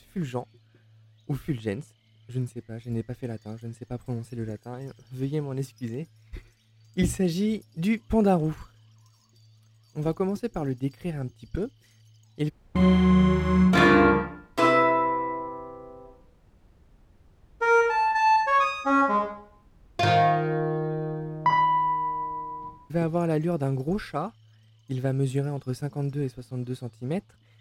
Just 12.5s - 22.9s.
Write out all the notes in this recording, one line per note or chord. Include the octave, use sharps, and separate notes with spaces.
D#2 F#3 C6
D2 G2 C#3 F3 A#3
C3 E4 B4 E5
A#4
A5
A5
C#5
D#6
C#4
G#3
D#3 F4
B5